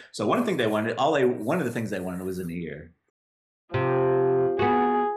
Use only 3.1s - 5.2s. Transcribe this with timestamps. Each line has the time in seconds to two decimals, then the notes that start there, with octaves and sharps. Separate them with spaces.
3.74 C3 F3
4.59 B3 F#4 G#4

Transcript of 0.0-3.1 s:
So one thing they wanted, all they, one of the things they wanted was an ear.